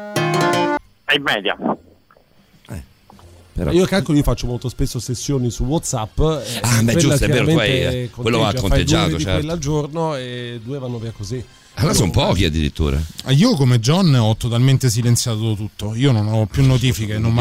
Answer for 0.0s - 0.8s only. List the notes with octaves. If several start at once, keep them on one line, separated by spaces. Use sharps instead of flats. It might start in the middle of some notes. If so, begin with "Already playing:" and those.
Already playing: G#3
D#3 F4
F#3
F3 D4
F3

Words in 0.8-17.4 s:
È in media. Però- Io calcolo, io faccio molto spesso sessioni su WhatsApp. eh, Ah, beh, giusto, è vero, chiaramente quello va conteggia, fai due conteggiato, ore di certo. quella al giorno e due vanno via così. Allora sono pochi addirittura. Ah, Io come John ho totalmente silenziato tutto, io non ho più notifiche, non mi